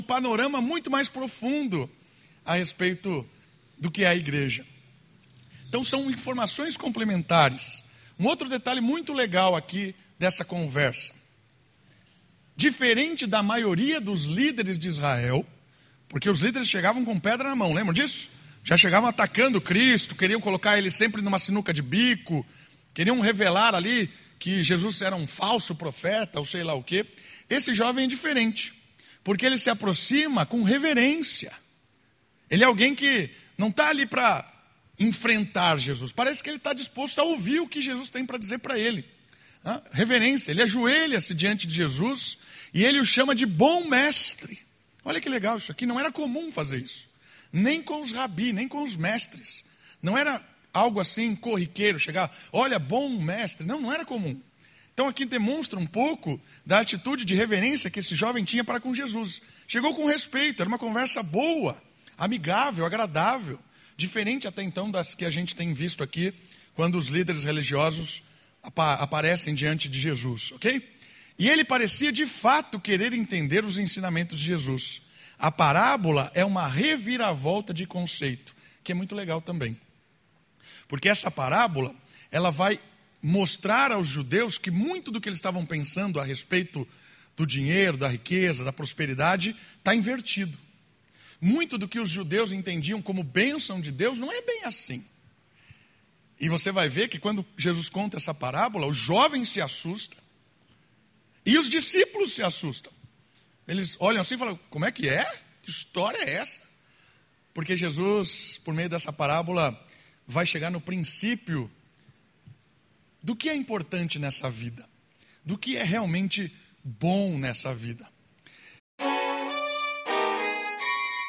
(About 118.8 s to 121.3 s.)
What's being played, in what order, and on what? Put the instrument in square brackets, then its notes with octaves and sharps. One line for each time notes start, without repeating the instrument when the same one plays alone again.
[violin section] C#4 F#4 A4 B4
D5 D6
A3 B3 D#4 G4 A#4
G#4
B5 C#6 A#6 C7 D7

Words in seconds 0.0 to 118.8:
panorama muito mais profundo a respeito do que é a igreja. Então são informações complementares. Um outro detalhe muito legal aqui dessa conversa. Diferente da maioria dos líderes de Israel, porque os líderes chegavam com pedra na mão, lembram disso? Já chegavam atacando Cristo, queriam colocar ele sempre numa sinuca de bico, queriam revelar ali que Jesus era um falso profeta, ou sei lá o quê. Esse jovem é diferente, porque ele se aproxima com reverência. Ele é alguém que não está ali para enfrentar Jesus, parece que ele está disposto a ouvir o que Jesus tem para dizer para ele. Ah, reverência, ele ajoelha-se diante de Jesus e ele o chama de bom mestre. Olha que legal, isso aqui não era comum fazer isso, nem com os rabi, nem com os mestres. Não era algo assim corriqueiro, chegar, olha, bom mestre. Não, não era comum. Então aqui demonstra um pouco da atitude de reverência que esse jovem tinha para com Jesus. Chegou com respeito, era uma conversa boa, amigável, agradável, diferente até então das que a gente tem visto aqui quando os líderes religiosos aparecem diante de Jesus, ok? E ele parecia de fato querer entender os ensinamentos de Jesus. A parábola é uma reviravolta de conceito, que é muito legal também. Porque essa parábola, ela vai mostrar aos judeus que muito do que eles estavam pensando a respeito do dinheiro, da riqueza, da prosperidade, está invertido. Muito do que os judeus entendiam como bênção de Deus não é bem assim. E você vai ver que quando Jesus conta essa parábola, o jovem se assusta e os discípulos se assustam. Eles olham assim e falam: como é que é? Que história é essa? Porque Jesus, por meio dessa parábola, vai chegar no princípio do que é importante nessa vida, do que é realmente bom nessa vida.